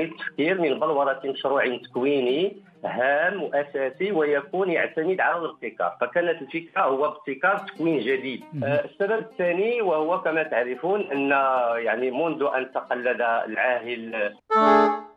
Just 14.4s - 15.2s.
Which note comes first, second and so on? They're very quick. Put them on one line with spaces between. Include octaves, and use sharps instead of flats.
A4 A3 D4 G#4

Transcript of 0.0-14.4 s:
التفكير من بلورة مشروع تكويني هام وأساسي ويكون يعتمد على الابتكار. فكانت الفكرة هو ابتكار تكوين جديد. السبب الثاني وهو كما تعرفون أن يعني منذ أن تقلد العاهل